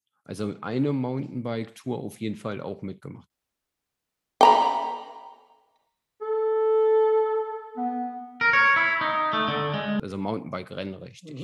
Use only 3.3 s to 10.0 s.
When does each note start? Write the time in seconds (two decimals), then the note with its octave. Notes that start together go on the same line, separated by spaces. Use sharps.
4.41 G5 A#5 B5
6.22 A4
7.77 B3
8.41 A#4
8.53 C#5
8.76 E4
9.01 D#4
9.33 A3
9.48 D3
9.74 G#3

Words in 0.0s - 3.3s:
also eine Mountainbike-Tour auf jeden Fall auch mitgemacht.